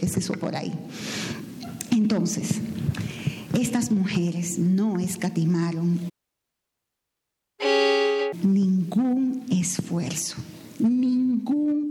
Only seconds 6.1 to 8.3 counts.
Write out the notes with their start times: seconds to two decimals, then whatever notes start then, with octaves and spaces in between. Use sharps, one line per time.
7.60 C#4 G4 G#4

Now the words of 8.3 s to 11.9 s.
ningún esfuerzo, ningún